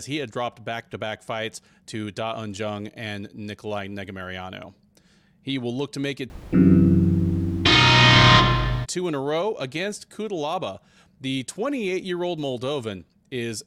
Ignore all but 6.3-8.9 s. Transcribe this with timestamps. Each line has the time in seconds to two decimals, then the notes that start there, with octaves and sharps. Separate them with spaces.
6.53 F#2 C3 E3
7.66 B1 D#4 F4
8.11 G1 A6